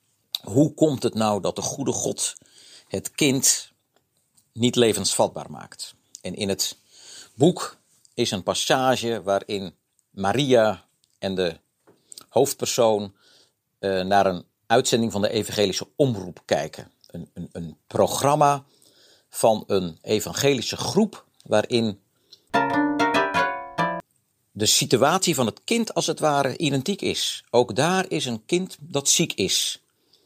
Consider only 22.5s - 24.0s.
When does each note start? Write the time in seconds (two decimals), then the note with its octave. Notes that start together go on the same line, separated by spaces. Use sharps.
22.54 C#3 F4 A#4 A5
22.70 C#3 D4
22.99 F#4 A#4 E5 F5
23.14 G4 B4 D5 E5 G#5
23.34 F4 B4 C#5 F5 F#5
23.78 F3 E4 D5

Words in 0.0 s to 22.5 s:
hoe komt het nou dat de goede God het kind niet levensvatbaar maakt? En in het boek is een passage waarin Maria en de hoofdpersoon uh, naar een uitzending van de evangelische omroep kijken. Een, een, een programma van een evangelische groep waarin